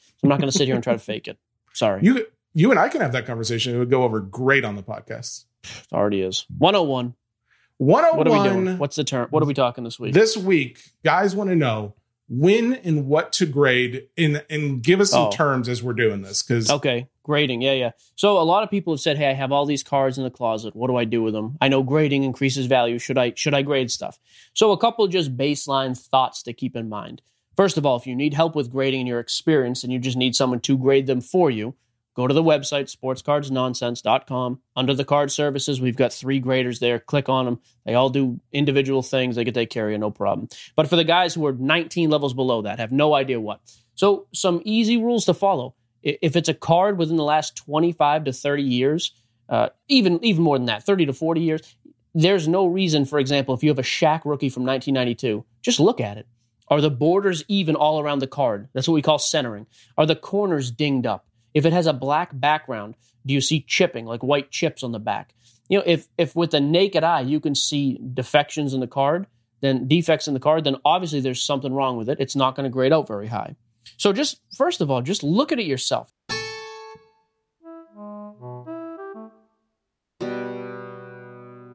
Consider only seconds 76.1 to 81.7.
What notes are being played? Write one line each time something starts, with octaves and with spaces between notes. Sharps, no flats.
A4 G#5 C#6
E4
G#3
B2
E4
G4
A3
B2 G3